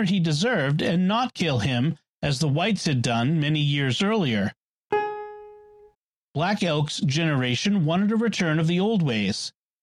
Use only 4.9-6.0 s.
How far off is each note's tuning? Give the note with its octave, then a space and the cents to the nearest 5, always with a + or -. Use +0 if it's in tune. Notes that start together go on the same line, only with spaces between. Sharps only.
G#4 +15